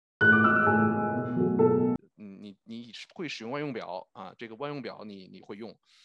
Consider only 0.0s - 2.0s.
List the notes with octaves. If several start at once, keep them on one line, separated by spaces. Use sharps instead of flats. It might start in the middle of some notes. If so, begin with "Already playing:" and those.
A2 F#6
D6
G#3 E6
A2 G#5
G#3
B2
F#3 A3
B2 A4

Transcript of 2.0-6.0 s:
嗯，你你会使用万用表啊，这个万用表你你会用，